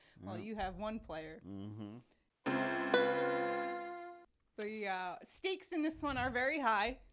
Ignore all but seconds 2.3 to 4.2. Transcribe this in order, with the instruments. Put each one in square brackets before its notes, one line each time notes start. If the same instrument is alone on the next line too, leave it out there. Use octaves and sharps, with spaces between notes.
[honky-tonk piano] C#2 C4 [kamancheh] C5 E5
[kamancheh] F4 [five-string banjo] B4